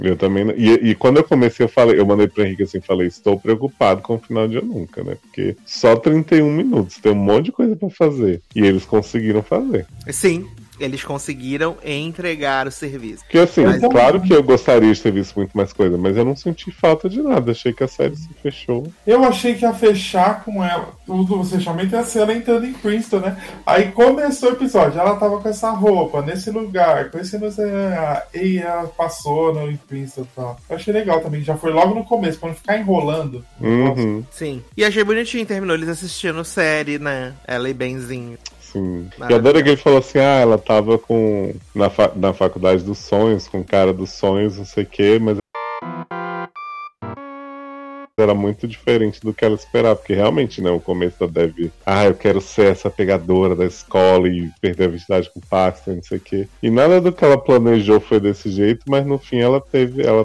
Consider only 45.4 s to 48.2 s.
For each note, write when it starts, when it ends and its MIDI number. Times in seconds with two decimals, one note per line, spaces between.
45.55 45.79 70
45.55 45.79 74
45.55 45.79 81
45.55 45.79 84
45.82 46.03 52
45.82 46.03 53
45.82 46.03 59
46.11 46.45 53
46.11 46.45 65
46.11 46.45 67
46.11 46.45 71
46.56 46.87 86
47.02 47.13 43
47.02 47.13 46
47.02 47.13 64
47.17 48.05 61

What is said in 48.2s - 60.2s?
era muito diferente do que ela esperava. Porque realmente, né, o começo da Dev, ah, eu quero ser essa pegadora da escola e perder a virgindade com o Paxton, não sei o quê. E nada do que ela planejou foi desse jeito, mas no fim ela teve, ela